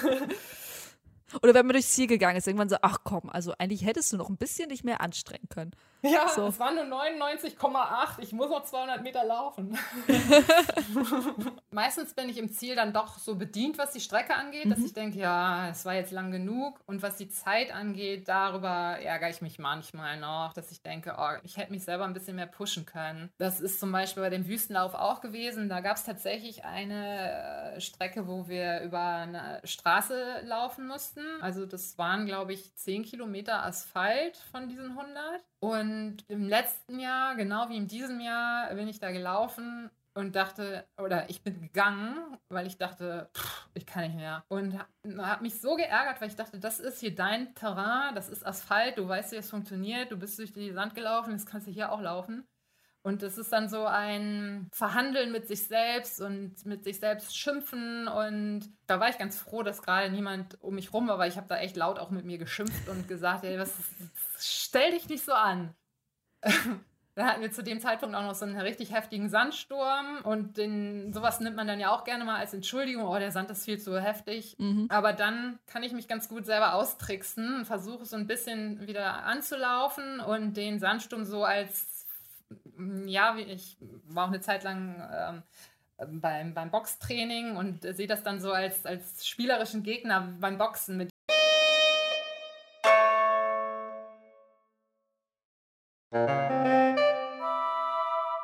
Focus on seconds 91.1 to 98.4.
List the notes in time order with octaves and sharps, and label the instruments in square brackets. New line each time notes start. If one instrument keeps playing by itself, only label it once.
[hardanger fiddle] D#5
[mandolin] A3 C#5 F5 C#6
[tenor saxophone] A#2
C#3
C4
C4
D5
[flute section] E5 B5 D6 E6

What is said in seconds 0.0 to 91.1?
Oder wenn man durchs Ziel gegangen ist, irgendwann so, ach komm, also eigentlich hättest du noch ein bisschen dich mehr anstrengen können. Ja, so. es waren nur 99,8. Ich muss noch 200 Meter laufen. Meistens bin ich im Ziel dann doch so bedient, was die Strecke angeht, mhm. dass ich denke, ja, es war jetzt lang genug. Und was die Zeit angeht, darüber ärgere ich mich manchmal noch, dass ich denke, oh, ich hätte mich selber ein bisschen mehr pushen können. Das ist zum Beispiel bei dem Wüstenlauf auch gewesen. Da gab es tatsächlich eine äh, Strecke, wo wir über eine Straße laufen mussten. Also das waren, glaube ich, 10 Kilometer Asphalt von diesen 100. Und im letzten Jahr, genau wie in diesem Jahr, bin ich da gelaufen und dachte, oder ich bin gegangen, weil ich dachte, pff, ich kann nicht mehr. Und habe mich so geärgert, weil ich dachte, das ist hier dein Terrain, das ist Asphalt, du weißt, wie es funktioniert, du bist durch die Sand gelaufen, jetzt kannst du hier auch laufen. Und es ist dann so ein Verhandeln mit sich selbst und mit sich selbst schimpfen. Und da war ich ganz froh, dass gerade niemand um mich rum war, weil ich habe da echt laut auch mit mir geschimpft und gesagt, ey, was, stell dich nicht so an. Da hatten wir zu dem Zeitpunkt auch noch so einen richtig heftigen Sandsturm und den, sowas nimmt man dann ja auch gerne mal als Entschuldigung, oh, der Sand ist viel zu heftig. Mhm. Aber dann kann ich mich ganz gut selber austricksen und versuche so ein bisschen wieder anzulaufen und den Sandsturm so als ja, ich war auch eine Zeit lang ähm, beim, beim Boxtraining und sehe das dann so als, als spielerischen Gegner beim Boxen, mit